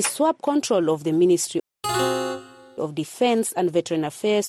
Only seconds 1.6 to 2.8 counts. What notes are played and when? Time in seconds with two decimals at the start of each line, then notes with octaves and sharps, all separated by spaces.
1.84 G#4
1.89 F4
1.94 F#4
1.99 C4